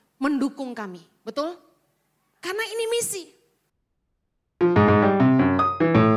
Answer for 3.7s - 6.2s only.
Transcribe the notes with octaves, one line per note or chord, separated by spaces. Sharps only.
F3
G#2
G#2
G3
C3
F#2
D#6
E3
A2